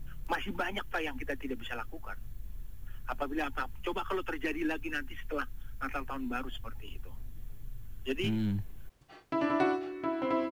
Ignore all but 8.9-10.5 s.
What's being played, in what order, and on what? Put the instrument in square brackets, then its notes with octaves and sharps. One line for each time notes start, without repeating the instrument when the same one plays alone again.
[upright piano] E4
D4
E4
F#4
E4
C4
E4